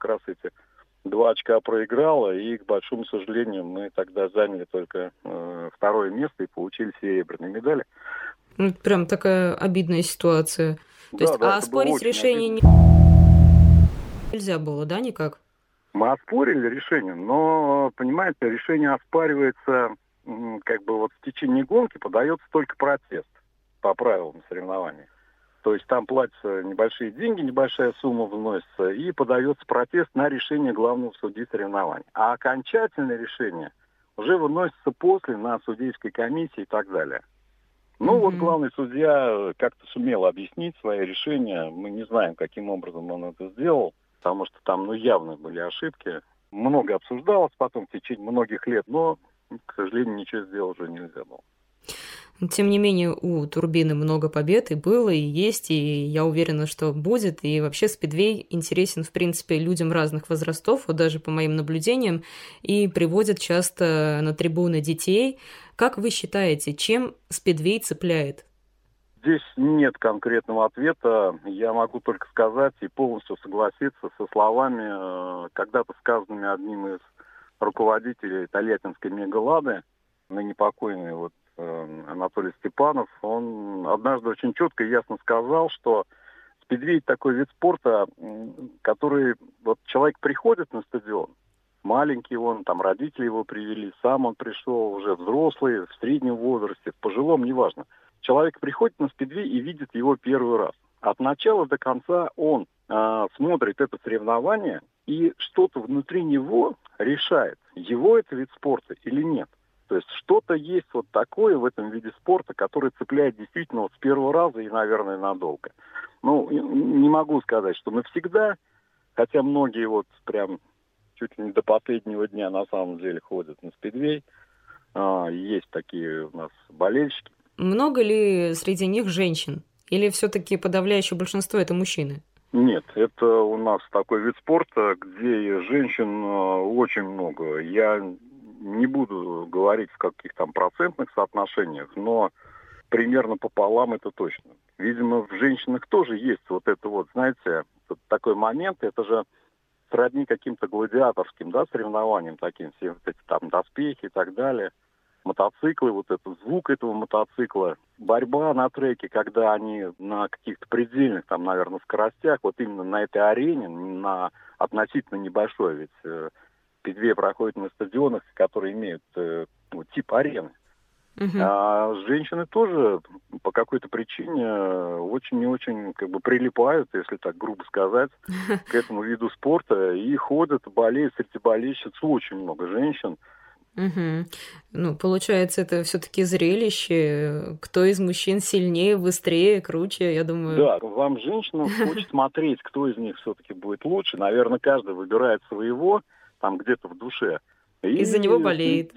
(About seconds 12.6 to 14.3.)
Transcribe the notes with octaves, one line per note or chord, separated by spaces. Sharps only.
E1 A#1 E2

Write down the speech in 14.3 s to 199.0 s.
нельзя было, да, никак? Мы оспорили решение, но, понимаете, решение оспаривается, как бы вот в течение гонки подается только протест по правилам соревнований. То есть там платятся небольшие деньги, небольшая сумма вносится, и подается протест на решение главного судьи соревнований. А окончательное решение уже выносится после на судейской комиссии и так далее. Ну mm-hmm. вот главный судья как-то сумел объяснить свои решения. Мы не знаем, каким образом он это сделал, потому что там ну, явно были ошибки. Много обсуждалось потом в течение многих лет, но, к сожалению, ничего сделать уже нельзя было. Тем не менее, у Турбины много побед и было, и есть, и я уверена, что будет. И вообще спидвей интересен, в принципе, людям разных возрастов, вот даже по моим наблюдениям, и приводят часто на трибуны детей. Как вы считаете, чем спидвей цепляет? Здесь нет конкретного ответа. Я могу только сказать и полностью согласиться со словами, э, когда-то сказанными одним из руководителей Тольяттинской мегалады, ныне покойный вот Э, Анатолий Степанов, он однажды очень четко и ясно сказал, что спидвей такой вид спорта, который вот человек приходит на стадион, маленький он, там родители его привели, сам он пришел уже взрослый, в среднем возрасте, в пожилом, неважно. Человек приходит на спидвей и видит его первый раз. От начала до конца он э, смотрит это соревнование и что-то внутри него решает, его это вид спорта или нет. То есть что-то есть вот такое в этом виде спорта, которое цепляет действительно вот с первого раза и, наверное, надолго. Ну, не могу сказать, что навсегда, хотя многие вот прям чуть ли не до последнего дня на самом деле ходят на спидвей. А, есть такие у нас болельщики. Много ли среди них женщин? Или все-таки подавляющее большинство это мужчины? Нет, это у нас такой вид спорта, где женщин а, очень много. Я не буду говорить в каких там процентных соотношениях, но примерно пополам это точно. Видимо, в женщинах тоже есть вот это вот, знаете, вот такой момент, это же сродни каким-то гладиаторским, да, соревнованиям таким, все вот эти там доспехи и так далее, мотоциклы, вот этот звук этого мотоцикла, борьба на треке, когда они на каких-то предельных, там, наверное, скоростях, вот именно на этой арене, на относительно небольшой, ведь э, P2 проходит на стадионах, которые имеют э, ну, тип арены. Uh-huh. А женщины тоже по какой-то причине очень и очень как бы прилипают, если так грубо сказать, к этому виду спорта и ходят, болеют среди болельщиц очень много женщин. Угу. Ну, получается, это все-таки зрелище. Кто из мужчин сильнее, быстрее, круче, я думаю. Да, вам женщинам хочет смотреть, кто из них все-таки будет лучше. Наверное, каждый выбирает своего там где-то в душе. И, за него болеет.